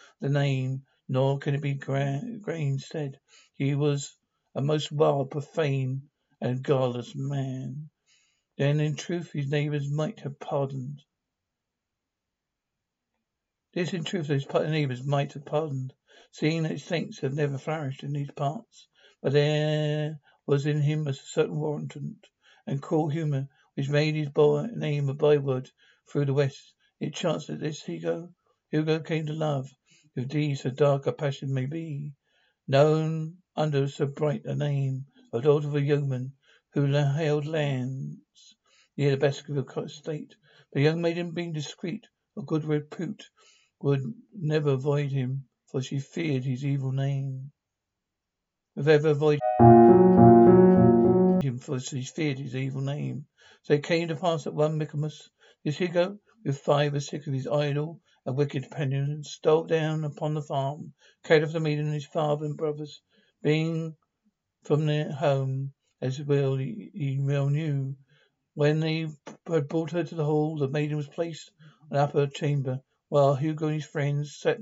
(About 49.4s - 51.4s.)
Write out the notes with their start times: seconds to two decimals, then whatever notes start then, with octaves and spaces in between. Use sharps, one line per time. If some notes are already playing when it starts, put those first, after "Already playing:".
Already playing: D#5 F#5
49.59 A#2
49.88 F#3
50.17 A#2
50.47 F#3
50.76 A#2
51.05 F#3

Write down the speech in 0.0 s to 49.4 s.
the name nor can it be Grain said he was a most wild, profane, and godless man. Then in truth his neighbours might have pardoned. This, in truth, his neighbours might have pardoned, seeing that saints had never flourished in these parts. But there was in him a certain wanton and cruel humour which made his name a byword through the West. It chanced that this Hugo, Hugo came to love, if these so dark a passion may be, known under so bright a name, a daughter of a yeoman who held lands near the best of Baskerville estate. The young maiden being discreet, of good repute, would never avoid him, for she feared his evil name. Would ever avoid